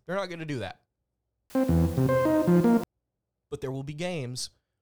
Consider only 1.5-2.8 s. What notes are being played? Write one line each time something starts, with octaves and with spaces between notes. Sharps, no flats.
C4
E2
C3
C5
D#4
F3
A#3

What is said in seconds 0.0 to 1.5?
They're not going to do that.